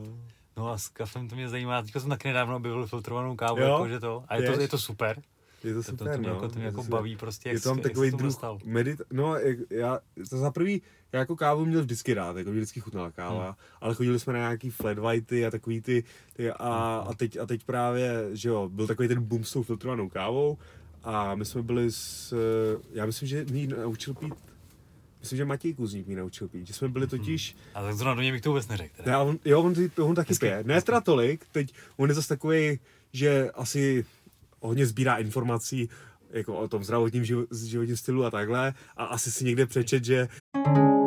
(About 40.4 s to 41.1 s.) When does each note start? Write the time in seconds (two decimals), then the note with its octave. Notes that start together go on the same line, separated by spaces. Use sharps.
40.54 C#4
40.65 D3
40.75 G#3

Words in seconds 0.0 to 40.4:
No a s kafem to mě zajímá. Teďka jsem taky nedávno objevil filtrovanou kávu, Jo? jakože to. A je to, je to super. Je to super, to, to, mě no. jako, to mě jako baví prostě, jak, je tam jak takový se to druh dostal. medit... No, jak, já, to za prvý, já jako kávu měl vždycky rád, jako mě vždycky chutnala káva, Hmm. ale chodili jsme na nějaký flat whitey a takový ty, ty a, Hmm. a, teď, a teď právě, že jo, byl takový ten boom s tou filtrovanou kávou a my jsme byli s, já myslím, že ji naučil pít, myslím, že Matěj Kuzník mi naučil pít, že jsme byli totiž, A tak zrovna do něj bych to vůbec neřekl. ne, on, jo, on, on taky Hezky, pije. Ne teda tolik, teď on je zase takový, že asi hodně sbírá informací jako o tom zdravotním živo, životním stylu a takhle a asi si někde přečet, že,